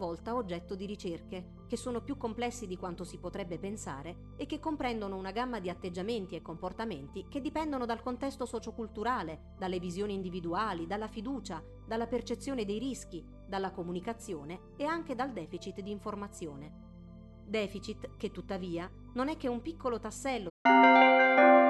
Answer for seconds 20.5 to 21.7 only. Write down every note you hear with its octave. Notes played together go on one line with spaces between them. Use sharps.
C4 G4 F5 A#5
C5 F5
G5
C5 F5
C5 F5
C4 F4 D5 G5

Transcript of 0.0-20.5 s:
volta oggetto di ricerche, che sono più complessi di quanto si potrebbe pensare e che comprendono una gamma di atteggiamenti e comportamenti che dipendono dal contesto socioculturale, dalle visioni individuali, dalla fiducia, dalla percezione dei rischi, dalla comunicazione e anche dal deficit di informazione. Deficit che tuttavia non è che un piccolo tassello